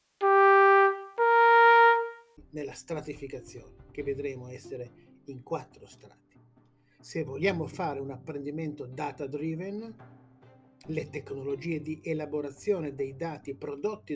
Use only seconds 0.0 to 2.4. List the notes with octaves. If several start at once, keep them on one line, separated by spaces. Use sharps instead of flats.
G4
A#4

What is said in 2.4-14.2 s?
nella stratificazione, che vedremo essere in quattro strati. Se vogliamo fare un apprendimento data driven, le tecnologie di elaborazione dei dati prodotti